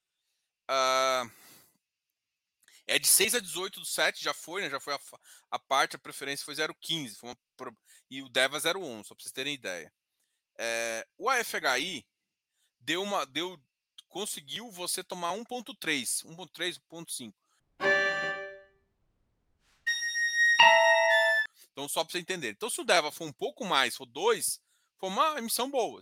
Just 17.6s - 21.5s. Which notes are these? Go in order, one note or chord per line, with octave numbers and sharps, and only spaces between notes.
G4 D5
A#6
E5 A5 A#5
A6